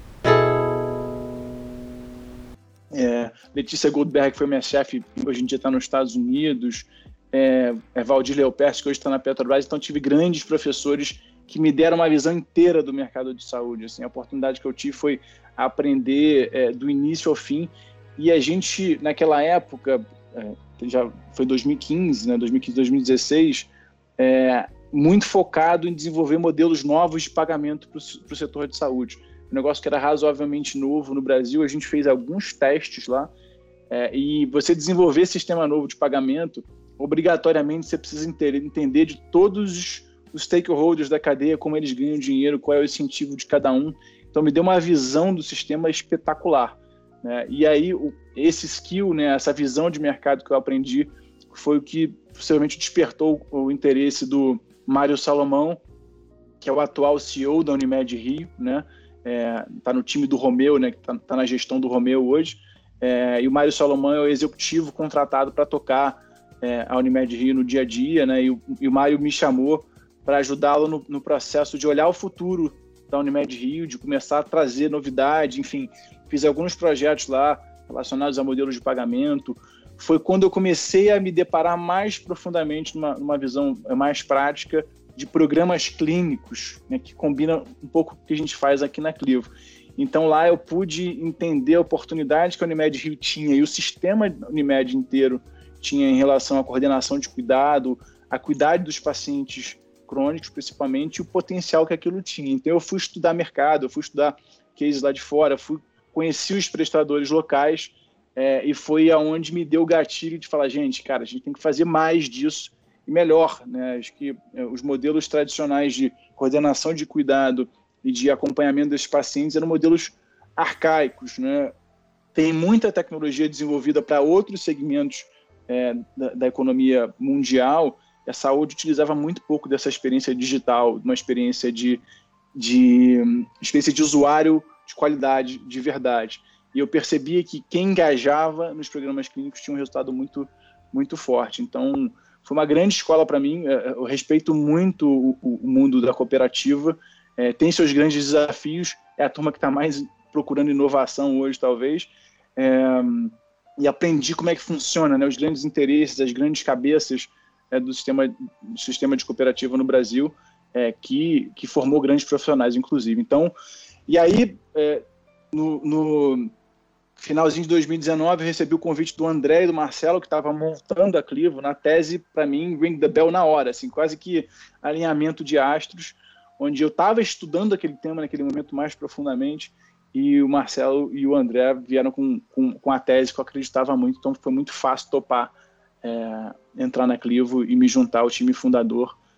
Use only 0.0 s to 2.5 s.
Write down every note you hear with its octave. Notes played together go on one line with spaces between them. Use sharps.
B2 E4 G#4 A4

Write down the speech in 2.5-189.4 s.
é, Letícia Goldberg, que foi minha chefe, hoje em dia está nos Estados Unidos, é, é Valdir que hoje está na Petrobras. Então, tive grandes professores que me deram uma visão inteira do mercado de saúde. Assim, a oportunidade que eu tive foi aprender é, do início ao fim. E a gente, naquela época, é, já foi 2015, né, 2015, 2016, é, muito focado em desenvolver modelos novos de pagamento para o setor de saúde. Um negócio que era razoavelmente novo no Brasil, a gente fez alguns testes lá. É, e você desenvolver sistema novo de pagamento, obrigatoriamente você precisa entender de todos os os stakeholders da cadeia, como eles ganham dinheiro, qual é o incentivo de cada um. Então me deu uma visão do sistema espetacular. Né? E aí esse skill, né, essa visão de mercado que eu aprendi, foi o que possivelmente despertou o interesse do Mário Salomão, que é o atual CEO da Unimed Rio, né? é, tá no time do Romeu, né, que está tá na gestão do Romeu hoje, é, e o Mário Salomão é o executivo contratado para tocar é, a Unimed Rio no dia a dia, né, e o, e o Mário me chamou para ajudá-lo no, no, processo de olhar o futuro da Unimed Rio, de começar a trazer novidade, enfim, fiz alguns projetos lá relacionados a modelos de pagamento. Foi quando eu comecei a me deparar mais profundamente numa, numa visão mais prática de programas clínicos, né, que combina um pouco o que a gente faz aqui na Clivo. Então lá eu pude entender a oportunidade que a Unimed Rio tinha e o sistema Unimed inteiro tinha em relação à coordenação de cuidado, a cuidar dos pacientes crônicos, principalmente, e o potencial que aquilo tinha. Então eu fui estudar mercado, eu fui estudar cases lá de fora, fui conheci os prestadores locais é, e foi aonde me deu o gatilho de falar, gente, cara, a gente tem que fazer mais disso e melhor, né? Acho que é, os modelos tradicionais de coordenação de cuidado e de acompanhamento desses pacientes eram modelos arcaicos, né? Tem muita tecnologia desenvolvida para outros segmentos é, da, da, economia mundial. A saúde utilizava muito pouco dessa experiência digital, uma experiência de, de experiência de usuário de qualidade, de verdade. E eu percebia que quem engajava nos programas clínicos tinha um resultado muito, muito forte. Então, foi uma grande escola para mim. É, eu respeito muito o, o mundo da cooperativa. É, tem seus grandes desafios. É a turma que está mais procurando inovação hoje, talvez. É, e aprendi como é que funciona, né, os grandes interesses, as grandes cabeças é, do, sistema, sistema de cooperativa no Brasil, é, que, que formou grandes profissionais, inclusive. Então, e aí, é, no, no, finalzinho de 2019, eu recebi o convite do André e do Marcelo, que estavam montando a Clivo, na tese, para mim, ring the bell na hora, assim, quase que alinhamento de astros, onde eu estava estudando aquele tema naquele momento mais profundamente, e o Marcelo e o André vieram com, com, com a tese que eu acreditava muito, então foi muito fácil topar é, entrar na Clivo e me juntar ao time fundador.